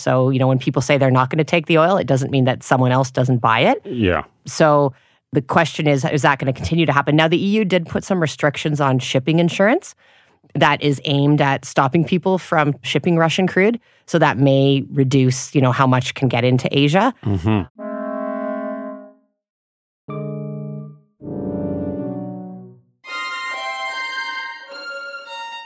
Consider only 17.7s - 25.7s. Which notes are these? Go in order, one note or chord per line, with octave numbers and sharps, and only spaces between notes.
G#3 A3 C4
D3 G#3 D6
A1 F#2 C#3 E3 G3 D4
B2 F#3
C6 D#6 F6 A#6
E5 G5
A#5 G6 C7
C#5 F6
A#5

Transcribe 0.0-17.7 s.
So, you know, when people say they're not going to take the oil, it doesn't mean that someone else doesn't buy it. Yeah. So the question is, is that going to continue to happen? Now, the EU did put some restrictions on shipping insurance that is aimed at stopping people from shipping Russian crude. So that may reduce, you know, how much can get into Asia. Mm-hmm.